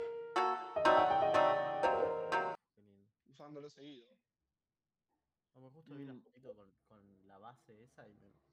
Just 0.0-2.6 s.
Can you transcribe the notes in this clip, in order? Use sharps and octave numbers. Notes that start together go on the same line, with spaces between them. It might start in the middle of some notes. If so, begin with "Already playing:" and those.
Already playing: A#4
A#3 F#4 A4
D#5
F#3 A3 C4 D#4 D5
F#5
G5
D#5
F#3 A3 C4 D#4 D5
C3 F#3 A#3 C5
A#4
C5
C3 F#3 A#3